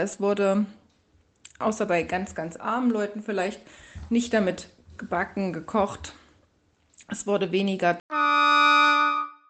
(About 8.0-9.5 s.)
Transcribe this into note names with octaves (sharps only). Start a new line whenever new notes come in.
D4 D6 D#6